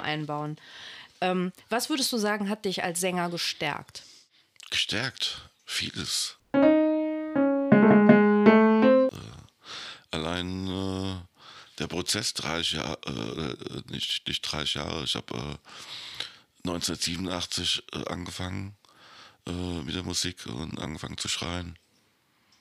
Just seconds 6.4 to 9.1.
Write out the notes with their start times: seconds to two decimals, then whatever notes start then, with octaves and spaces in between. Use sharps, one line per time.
6.54 C#4
6.62 D#4
7.35 C#4
7.72 G#3
7.82 A3
7.91 G#3
8.09 G#3
8.46 A3
8.82 C4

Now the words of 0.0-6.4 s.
einbauen. Ähm, was würdest du sagen, hat dich als Sänger gestärkt? Gestärkt, vieles.